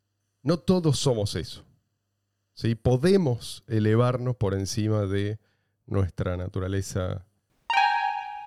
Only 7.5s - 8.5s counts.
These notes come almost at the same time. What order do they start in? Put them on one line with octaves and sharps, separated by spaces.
A#5 G5 G#5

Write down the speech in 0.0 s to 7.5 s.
no todos somos eso. ¿sí? Podemos elevarnos por encima de nuestra naturaleza